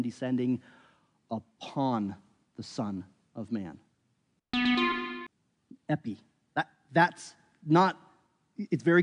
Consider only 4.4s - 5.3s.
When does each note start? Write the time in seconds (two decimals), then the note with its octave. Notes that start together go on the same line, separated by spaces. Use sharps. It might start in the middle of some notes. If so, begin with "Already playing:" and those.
4.53 B3
4.65 B3
4.77 F4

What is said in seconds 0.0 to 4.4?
descending upon the Son of Man.